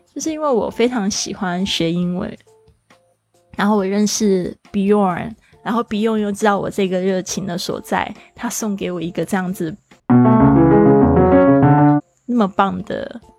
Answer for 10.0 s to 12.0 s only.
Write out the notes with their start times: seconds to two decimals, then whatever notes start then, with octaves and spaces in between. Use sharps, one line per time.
10.10 B2
10.25 A3
10.40 C#2
10.56 E3
10.71 G#3
10.85 C#3
11.01 E2
11.16 F#3
11.32 C#4
11.47 C#3
11.62 D3
11.78 D4